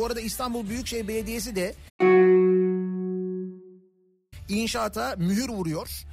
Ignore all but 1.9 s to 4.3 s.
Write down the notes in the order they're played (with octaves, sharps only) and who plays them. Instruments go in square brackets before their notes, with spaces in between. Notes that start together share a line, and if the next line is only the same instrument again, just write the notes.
[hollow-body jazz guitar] F#3 F#4